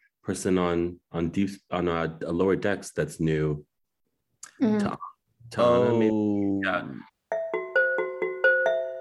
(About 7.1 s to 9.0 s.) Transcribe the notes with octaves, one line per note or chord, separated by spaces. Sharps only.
E5
F#4
C5
F#4
F#4
C5
E5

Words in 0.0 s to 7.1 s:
person on on deep on uh, lower decks that's new. Mhm. Ta- Tana, maybe? oh, Yeah.